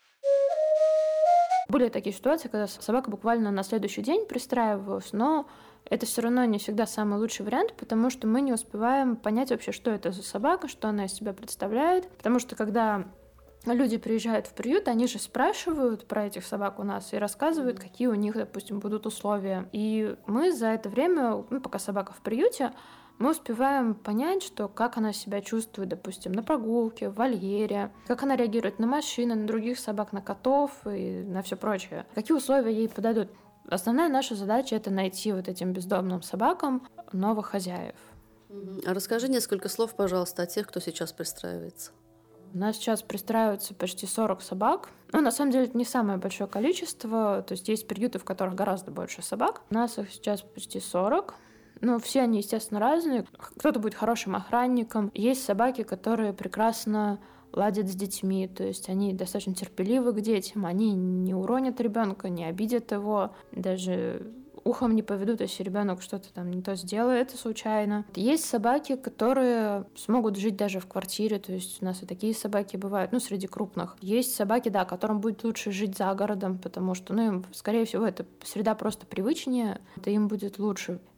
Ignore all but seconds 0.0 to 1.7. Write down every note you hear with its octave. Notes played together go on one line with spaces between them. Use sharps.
C#5
F5
D#5
D#5
F5
F#5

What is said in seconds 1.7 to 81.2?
Были такие ситуации, когда собака буквально на следующий день пристраивалась, но это все равно не всегда самый лучший вариант, потому что мы не успеваем понять вообще, что это за собака, что она из себя представляет. Потому что когда люди приезжают в приют, они же спрашивают про этих собак у нас и рассказывают, какие у них, допустим, будут условия. И мы за это время, ну, пока собака в приюте, мы успеваем понять, что как она себя чувствует, допустим, на прогулке, в вольере, как она реагирует на машины, на других собак, на котов и на все прочее. Какие условия ей подадут. Основная наша задача это найти вот этим бездомным собакам новых хозяев. А расскажи несколько слов, пожалуйста, о тех, кто сейчас пристраивается. У нас сейчас пристраиваются почти 40 собак. Ну, на самом деле, это не самое большое количество. То есть есть приюты, в которых гораздо больше собак. У нас их сейчас почти 40. Ну, все они, естественно, разные. Кто-то будет хорошим охранником. Есть собаки, которые прекрасно ладят с детьми, то есть они достаточно терпеливы к детям, они не уронят ребенка, не обидят его, даже ухом не поведут, если ребенок что-то там не то сделает случайно. Есть собаки, которые смогут жить даже в квартире, то есть у нас и такие собаки бывают, ну, среди крупных. Есть собаки, да, которым будет лучше жить за городом, потому что, ну, им, скорее всего, эта среда просто привычнее, это им будет лучше.